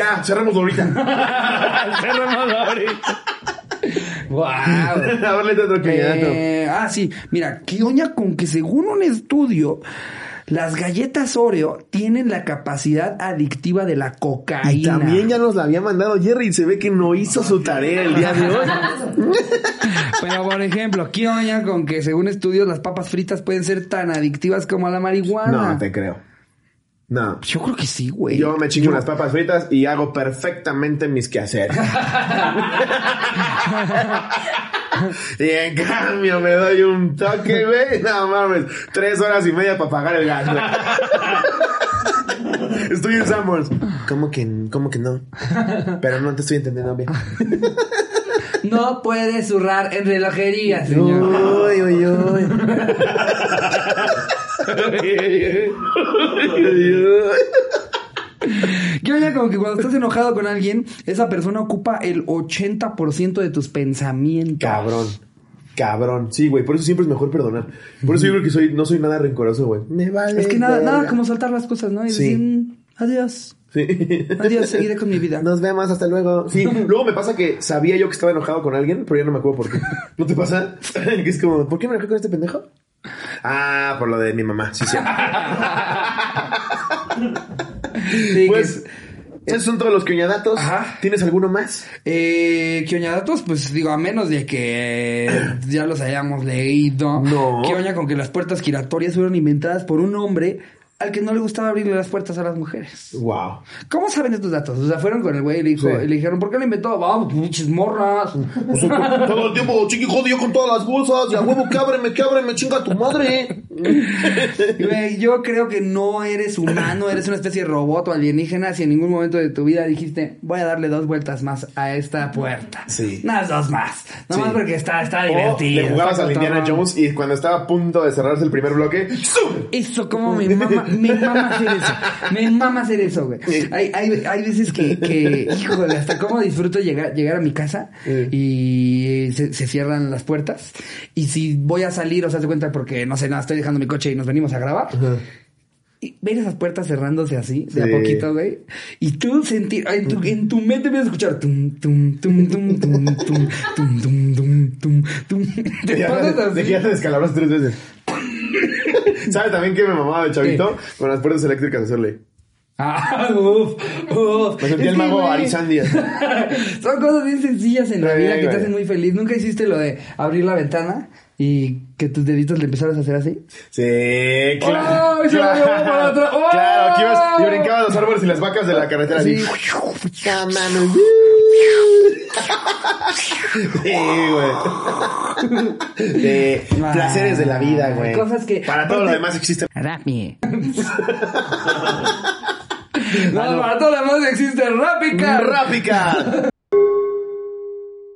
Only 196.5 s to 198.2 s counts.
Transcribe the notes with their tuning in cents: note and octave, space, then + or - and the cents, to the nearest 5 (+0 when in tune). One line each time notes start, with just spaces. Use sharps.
G#4 -40